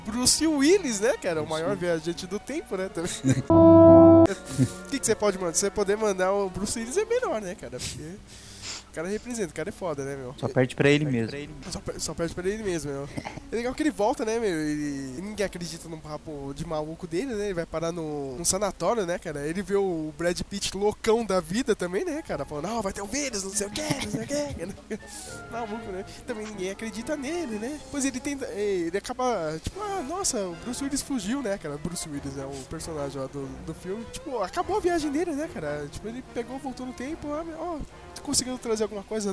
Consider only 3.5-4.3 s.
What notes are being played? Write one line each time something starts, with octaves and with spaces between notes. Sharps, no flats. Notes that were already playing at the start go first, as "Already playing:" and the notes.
Already playing: G2 F3 C4 E4
G2 F3 C4